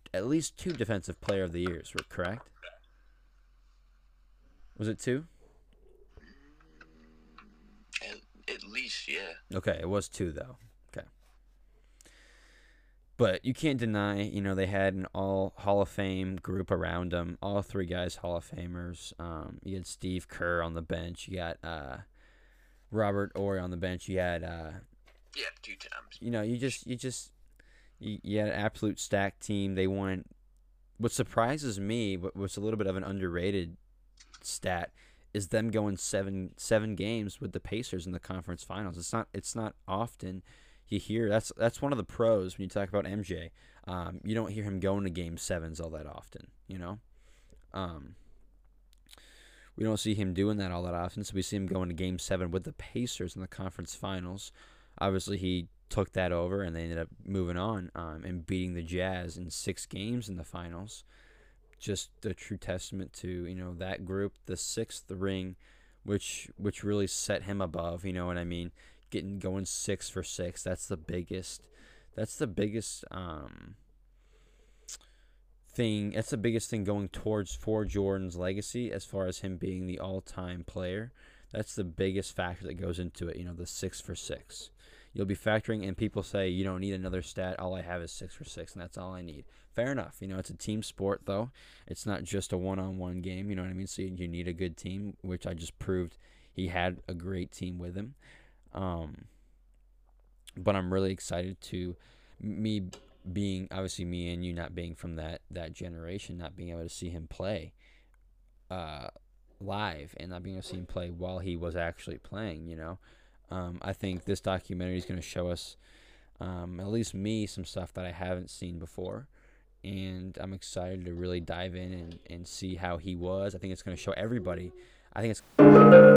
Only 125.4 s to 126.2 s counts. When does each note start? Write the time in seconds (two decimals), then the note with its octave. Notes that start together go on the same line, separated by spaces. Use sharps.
125.59 D3 G#3 D4 F4 G#4
125.75 A#4
125.92 C5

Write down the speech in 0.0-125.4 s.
at least two Defensive Player of the Years, correct? Was it two? At, at least, yeah. Okay, it was two, though. Okay. But you can't deny, you know, they had an all Hall of Fame group around them. All three guys Hall of Famers. Um, you had Steve Kerr on the bench. You got uh, Robert Horry on the bench. You had uh, yeah, two times. You know, you just you just you, you had an absolute stacked team. They won. What surprises me, but what's a little bit of an underrated stat, is them going seven seven games with the Pacers in the conference finals. It's not it's not often you hear that's that's one of the pros when you talk about MJ. Um, you don't hear him going to game sevens all that often. You know. Um, we don't see him doing that all that often. So we see him going to game seven with the Pacers in the conference finals. Obviously, he took that over and they ended up moving on um, and beating the Jazz in six games in the finals. Just a true testament to you know that group, the sixth ring, which which really set him above. You know what I mean? Getting going six for six. That's the biggest. That's the biggest. Um, thing. That's the biggest thing going towards for Jordan's legacy as far as him being the all-time player. That's the biggest factor that goes into it. You know, the six for six. You'll be factoring, and people say you don't need another stat. All I have is six for six, and that's all I need. Fair enough. You know, it's a team sport, though. It's not just a one-on-one game. You know what I mean? So you need a good team, which I just proved he had a great team with him. Um, but I'm really excited to me being obviously me and you not being from that that generation, not being able to see him play uh, live and not being able to see him play while he was actually playing. You know, um, I think this documentary is going to show us um, at least me, some stuff that I haven't seen before. And I'm excited to really dive in and, and see how he was. I think it's going to show everybody. I think it's